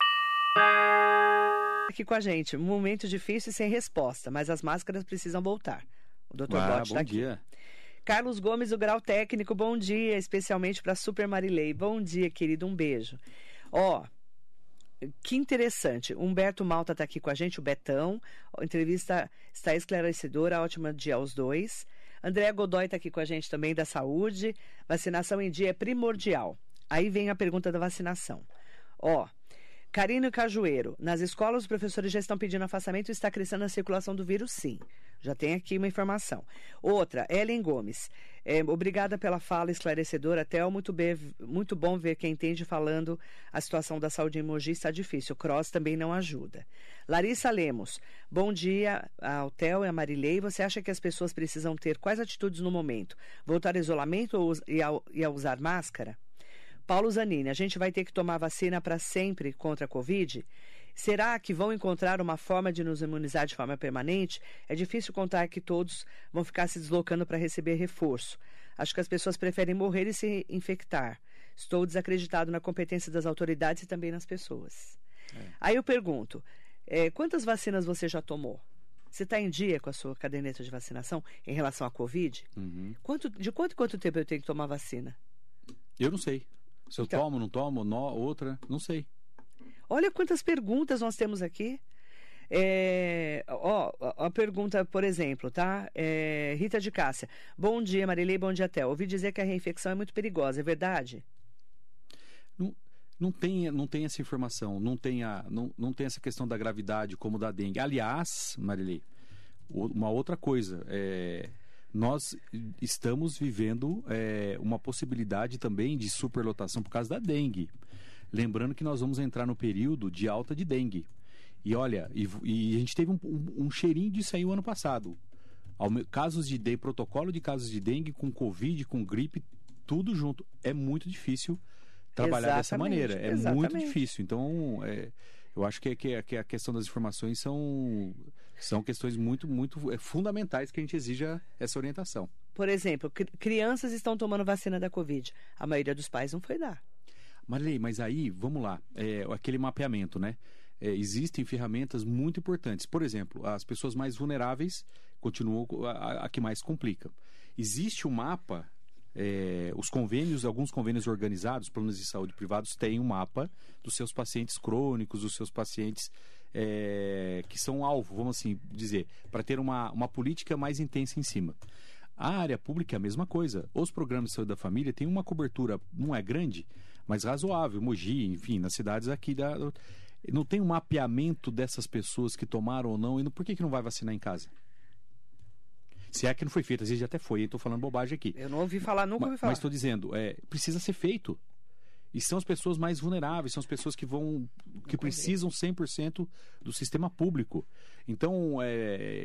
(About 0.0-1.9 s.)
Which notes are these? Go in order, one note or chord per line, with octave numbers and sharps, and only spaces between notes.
D6 A#6 F#7
G#3 D#6 G6 G#6